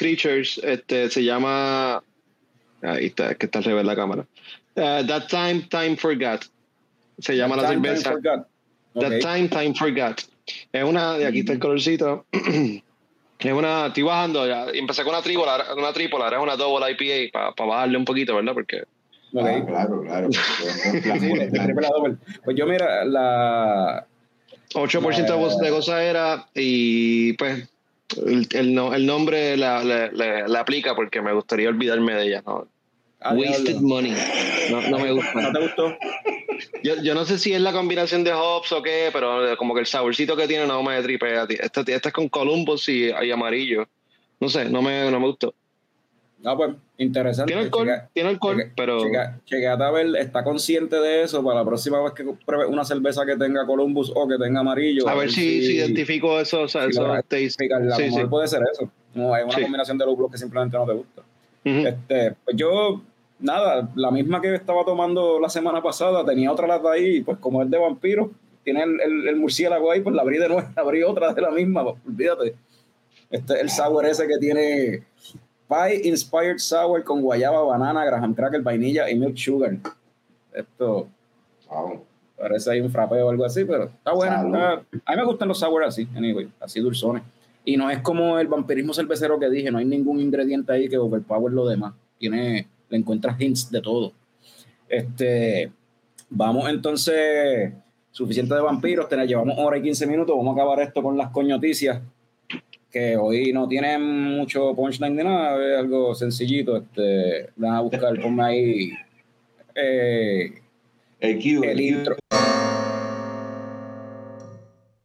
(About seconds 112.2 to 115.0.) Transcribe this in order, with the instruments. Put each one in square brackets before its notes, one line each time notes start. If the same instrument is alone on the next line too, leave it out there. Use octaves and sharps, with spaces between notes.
[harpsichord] A2 C3 A#3 D#4 C#6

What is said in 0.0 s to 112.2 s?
Creatures, este se llama. Ahí está, es que está al revés la cámara. Uh, That Time, Time Forgot. Se llama la Time, cerveza. Time Forgot. That. Time, Time Forgot. Es una, de aquí está el colorcito. es una, estoy bajando ya. y Empecé con una trípola, una trípola, ahora es una double IPA para bajarle un poquito, ¿verdad? Porque Ok. Ah, claro, claro. Pues yo, mira, la. 8% de, goz- de gozadera y pues El, el no- el nombre la, la- la- la aplica porque me gustaría olvidarme de ella. ¿no? Ah, Wasted diablo. money. No, no me ¿No gusta. te gustó? Yo, yo no sé si es la combinación de hops o qué, pero como que el saborcito que tiene no me tripea. Esta, esta es con Columbus y, y amarillo. No sé, no me, no me gustó. No, pues, interesante. Tiene alcohol, Checa- tiene alcohol, checa- pero Checate a ver, está consciente de eso para la próxima vez que pruebe una cerveza que tenga Columbus o que tenga amarillo. a ver si, si identifico esos, si esos tastes. Sí, puede ser eso. No, hay una Sí. combinación de lúpulos que simplemente no te gusta. Este, pues yo, nada, la misma que estaba tomando la semana pasada, tenía otra lata ahí, pues como es de vampiro, tiene el, el- el murciélago ahí, pues la abrí de nuevo, abrí otra de la misma, pues, olvídate. Este es el sour ese que tiene Pie Inspired Sour con guayaba, banana, graham cracker, vainilla y milk sugar. Esto Wow. parece ahí un frapeo o algo así, pero está bueno. A mí me gustan los sour así, anyway, así dulzones. Y no es como el vampirismo cervecero que dije, no hay ningún ingrediente ahí que overpower lo demás. Tiene, le encuentras hints de todo. Este, vamos entonces, suficiente de vampiros, te llevamos hora y 15 minutos, vamos a acabar esto con las coñoticias, que hoy no tienen mucho punchline ni nada, es algo sencillito. Este, van a buscar, ponme ahí eh, El Q. el intro,